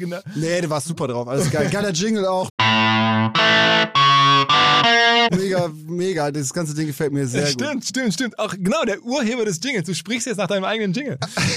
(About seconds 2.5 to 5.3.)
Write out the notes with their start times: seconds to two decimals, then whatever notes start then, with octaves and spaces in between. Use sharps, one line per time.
2.60 A2
3.35 E3 A3
3.95 C#3
4.49 D3 B3
4.84 A#3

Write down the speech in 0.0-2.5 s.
In der Nee, du warst super drauf. Alles geil. Geiler Jingle auch.